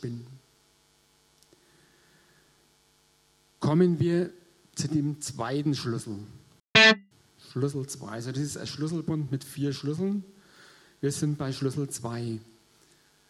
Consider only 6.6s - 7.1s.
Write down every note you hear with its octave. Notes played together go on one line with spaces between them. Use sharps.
A3